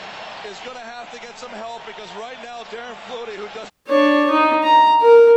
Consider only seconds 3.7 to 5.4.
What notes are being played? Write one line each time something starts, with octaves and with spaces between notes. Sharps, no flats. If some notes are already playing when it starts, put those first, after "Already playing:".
D4 C#5
D#4
A#5
A#4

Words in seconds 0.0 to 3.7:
is going to have to get some help because right now Darren Flutie, who does